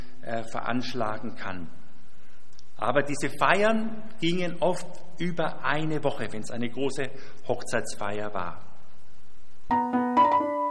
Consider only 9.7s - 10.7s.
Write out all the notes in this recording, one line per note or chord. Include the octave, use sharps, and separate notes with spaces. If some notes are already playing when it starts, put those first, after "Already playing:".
B3 A#5
B3
D4 B5
A#5
B5
D4